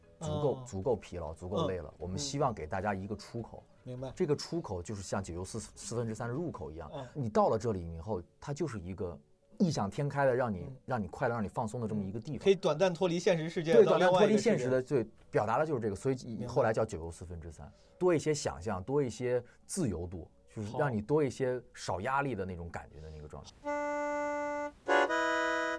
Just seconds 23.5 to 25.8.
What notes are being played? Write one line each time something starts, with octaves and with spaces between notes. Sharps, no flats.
D4
D4 F4 F#4 G#4 B4 C#5
E4 B4 D#5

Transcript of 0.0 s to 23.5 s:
足够、哦足够疲劳、足够累了，我们希望给大家一个出口。明白？这个出口就是像九游四四分之三的入口一样嗯，你到了这里以后，它就是一个异想天开的，让你让你快乐、让你放松的这么一个地方。可。以短暂脱离现实世界，对，短暂脱离现实的，对，表达的就是这个，所以后来叫九又四分之三，多一些想象，多一些自由度，就是让你多一些少压力的那种感觉的那个状态。